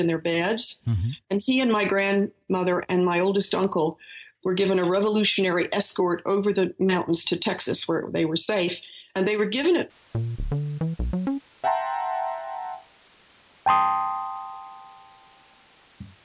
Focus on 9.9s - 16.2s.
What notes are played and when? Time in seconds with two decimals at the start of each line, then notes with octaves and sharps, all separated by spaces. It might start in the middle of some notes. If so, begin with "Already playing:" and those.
10.15 A#2
10.38 D1
10.52 D3
10.81 E3
10.99 B1
11.13 F#3
11.27 C#4
11.64 E5 F#5 G5 A5 A#5 C6
13.66 G5 A5 C6 D#6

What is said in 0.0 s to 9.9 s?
in their beds, mm-hmm. and he and my grandmother and my oldest uncle were given a revolutionary escort over the mountains to Texas, where they were safe. And they were given it